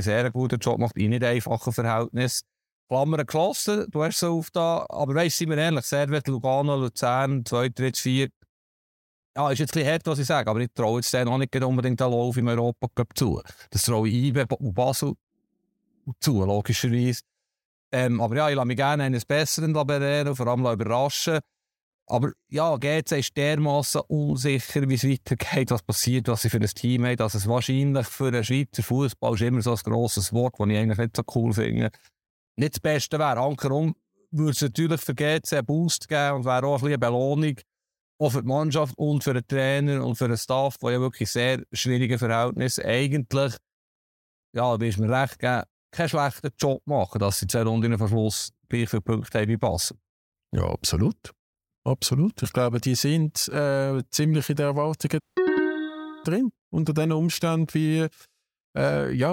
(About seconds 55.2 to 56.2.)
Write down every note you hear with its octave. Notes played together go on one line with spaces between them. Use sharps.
F#4
D#4
D#4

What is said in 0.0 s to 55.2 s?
sehr einen guten Job gemacht, in nicht einfachen Verhältnissen. Klammern geschlossen, du hast so auf da, aber weißt, sind wir ehrlich, Servet, Lugano, Luzern, 2, 3, 4, ja, ist jetzt ein bisschen hart, was ich sage, aber ich traue jetzt denen auch nicht unbedingt den Lauf im Europa zu. Das traue ich IBE und Basel zu, logischerweise. Ähm, aber ja, ich lasse mich gerne eines Besseren belehren, vor allem überraschen. Aber ja, GC ist dermaßen unsicher, wie es weitergeht, was passiert, was sie für ein Team haben, dass es wahrscheinlich für einen Schweizer Fußball ist immer so ein grosses Wort, das ich eigentlich nicht so cool finde nicht das Beste wäre. Ankerum würde es natürlich für GC einen Boost geben und wäre auch ein eine Belohnung, auch für die Mannschaft und für den Trainer und für den Staff, der ja wirklich sehr schwierige Verhältnisse eigentlich, ja, da ist mir recht geben, keinen schlechten Job machen, dass sie zwei Runden vor Schluss gleich viele Punkte haben wie passen. Ja, absolut. Absolut. Ich glaube, die sind äh, ziemlich in den Erwartungen